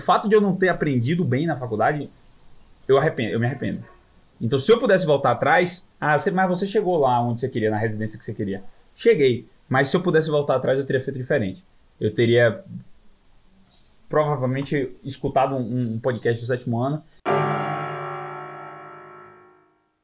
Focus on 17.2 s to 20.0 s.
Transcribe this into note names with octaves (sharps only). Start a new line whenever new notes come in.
G#1 D3 G4 F5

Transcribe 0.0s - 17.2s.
fato de eu não ter aprendido bem na faculdade eu, arrependo, eu me arrependo. Então, se eu pudesse voltar atrás, ah, você, mas você chegou lá onde você queria, na residência que você queria. Cheguei. Mas se eu pudesse voltar atrás, eu teria feito diferente. Eu teria provavelmente escutado um, um podcast do sétimo ano